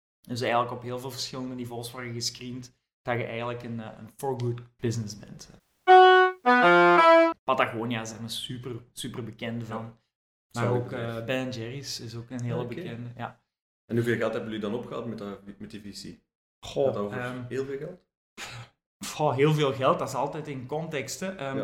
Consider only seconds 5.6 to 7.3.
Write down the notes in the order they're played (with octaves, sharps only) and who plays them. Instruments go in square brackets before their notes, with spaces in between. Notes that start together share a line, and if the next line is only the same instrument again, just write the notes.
[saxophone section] F#4
B3
F3
E4